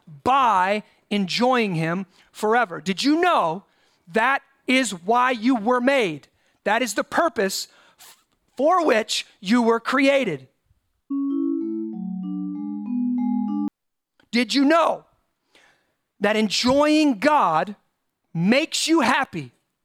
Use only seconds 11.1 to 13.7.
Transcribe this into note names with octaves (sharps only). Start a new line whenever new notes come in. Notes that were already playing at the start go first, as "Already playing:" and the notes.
Already playing: C#4
E4
A3
F#3
D4
G#3
B3
G#3
D4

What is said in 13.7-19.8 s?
Did you know that enjoying God makes you happy